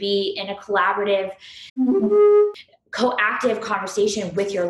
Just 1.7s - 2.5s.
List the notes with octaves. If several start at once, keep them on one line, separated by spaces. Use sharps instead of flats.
C4
B3
G4
A3
G#4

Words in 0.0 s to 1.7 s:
be in a collaborative,